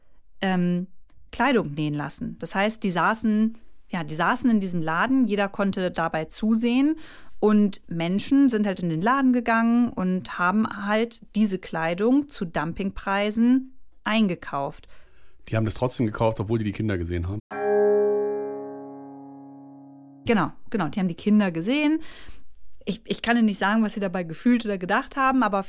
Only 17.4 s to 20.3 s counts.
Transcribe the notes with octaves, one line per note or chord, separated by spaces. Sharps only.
G#2 C#3 G5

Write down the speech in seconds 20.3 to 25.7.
Genau, genau. Die haben die Kinder gesehen. Ich, ich kann Ihnen nicht sagen, was sie dabei gefühlt oder gedacht haben, aber auf